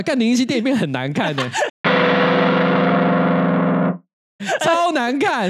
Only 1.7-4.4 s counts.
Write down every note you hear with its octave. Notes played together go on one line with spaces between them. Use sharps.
F3 G3 C4 D#4 G4 B4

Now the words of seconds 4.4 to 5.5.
超难看。